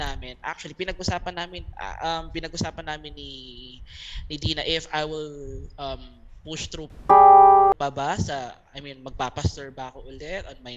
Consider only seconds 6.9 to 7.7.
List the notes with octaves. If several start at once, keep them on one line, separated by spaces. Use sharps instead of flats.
G3 G4 G#4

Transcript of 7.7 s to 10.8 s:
pa ba sa I mean magpapastor ba ako ulit on my